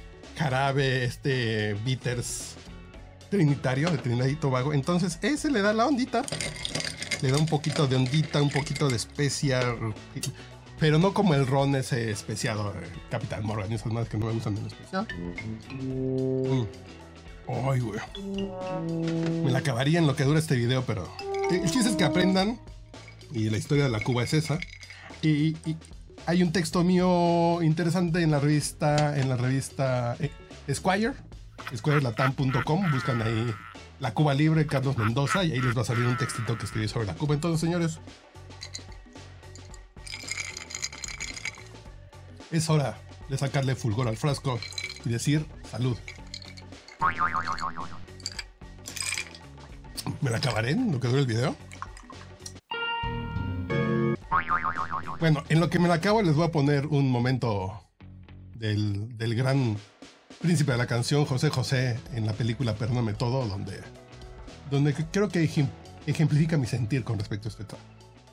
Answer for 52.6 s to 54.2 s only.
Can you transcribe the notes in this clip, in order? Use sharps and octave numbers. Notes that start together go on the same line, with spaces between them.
A#4 A#5
D#1
F#2 G3 C4
C#3 F3 A3 A#4 C#5